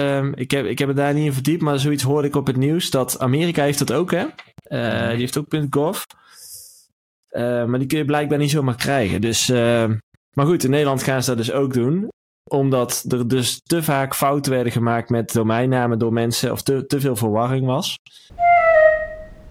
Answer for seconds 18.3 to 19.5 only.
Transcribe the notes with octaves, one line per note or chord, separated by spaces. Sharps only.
F5
E5
D#5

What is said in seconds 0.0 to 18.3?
ik, heb, ik heb het daar niet in verdiept, maar zoiets hoorde ik op het nieuws. Dat Amerika heeft dat ook, hè? Die heeft ook .gov. Uh, maar die kun je blijkbaar niet zomaar krijgen. Dus, uh, maar goed, in Nederland gaan ze dat dus ook doen. Omdat er dus te vaak fouten werden gemaakt met domeinnamen door mensen. Of te, te veel verwarring was.